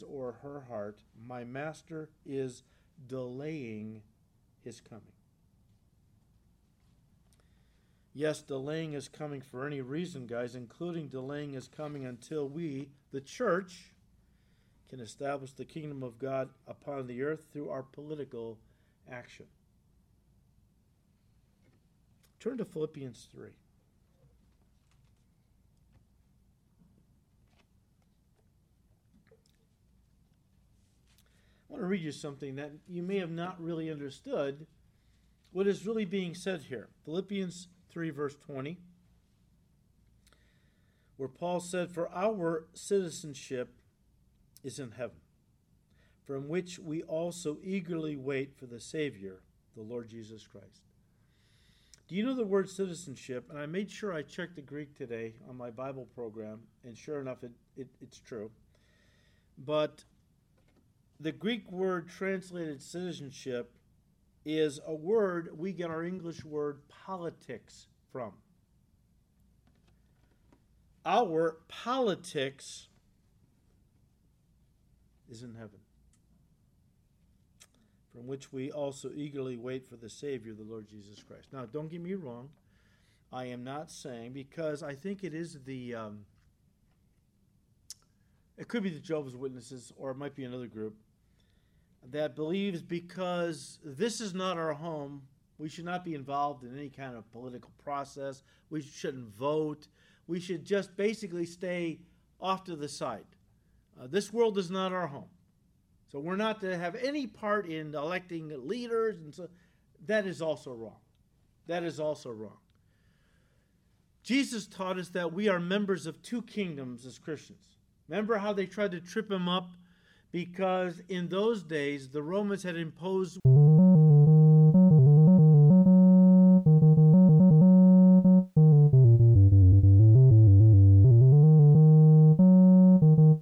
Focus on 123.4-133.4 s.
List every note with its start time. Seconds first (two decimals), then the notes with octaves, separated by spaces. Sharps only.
123.45 C3
123.56 D3
123.68 D#3
123.79 F#3
123.95 D#3
124.10 D3
124.27 D#3
124.74 F#3
124.91 D#3
124.99 C3
125.06 D3
125.17 D#3
125.27 F#3
125.38 D#3
125.54 D3
125.70 F#3
125.86 F#3
126.66 D#3
126.82 D#3
126.97 D#3
127.14 F#3
127.29 D#3
127.40 F#3
127.50 D#3
127.61 F#3
128.24 F#3
128.56 D#3
128.72 D3
128.93 C3
129.05 A#2
129.19 A#2
129.35 G2
129.52 G2
129.62 F#2
129.72 G2
129.83 G2
130.00 A2
130.15 C3
130.31 A2
130.47 G2
130.60 A2
130.73 G2
131.05 C3
131.11 A#2
131.21 C3
131.32 D3
131.43 D#3
131.59 D3
131.75 D#3
132.39 F#3
133.02 D#3
133.18 D#3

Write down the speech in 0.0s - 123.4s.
or her heart, My master is delaying his coming. Yes, delaying is coming for any reason, guys, including delaying is coming until we, the church, can establish the kingdom of God upon the earth through our political action. Turn to Philippians 3. I want to read you something that you may have not really understood what is really being said here. Philippians 3, verse 20, where Paul said, For our citizenship is in heaven, from which we also eagerly wait for the Savior, the Lord Jesus Christ do you know the word citizenship? And I made sure I checked the Greek today on my Bible program, and sure enough, it, it, it's true. But the Greek word translated citizenship is a word we get our English word politics from. Our politics is in heaven from which we also eagerly wait for the Savior, the Lord Jesus Christ. Now, don't get me wrong. I am not saying, because I think it is the, um, it could be the Jehovah's Witnesses, or it might be another group, that believes because this is not our home, we should not be involved in any kind of political process. We shouldn't vote. We should just basically stay off to the side. Uh, this world is not our home. So we're not to have any part in electing leaders, and so that is also wrong. That is also wrong. Jesus taught us that we are members of two kingdoms as Christians. Remember how they tried to trip him up? Because in those days, the Romans had imposed